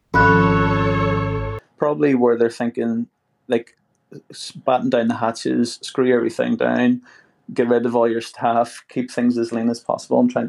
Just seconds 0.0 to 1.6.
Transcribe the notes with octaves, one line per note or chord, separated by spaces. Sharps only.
G#1 F2 F3 C#4 A4 C#5 B5 F#6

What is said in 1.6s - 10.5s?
probably where they're thinking like batten down the hatches, screw everything down, get rid of all your staff, keep things as lean as possible, and try and